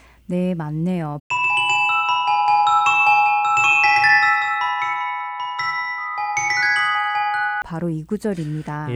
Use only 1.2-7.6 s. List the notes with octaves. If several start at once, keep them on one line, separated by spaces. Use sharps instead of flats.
B5 E7
E7
G#5
F#7
G#5 E7
E6
B5
G#5
G#5
E6
C#6 E7
G#5
G#5
E6
E7
C#6 D#7
G#5 B6
B6
G#5 A6
E6
E6
B5
E6 C#7
B5
E6
B5
E6 B6
B5
D#6
G#5
G#5 C#7
B6
F#6
G#6
D#6 F#7
G#5
G#5
F#6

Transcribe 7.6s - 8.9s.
바로 이 구절입니다.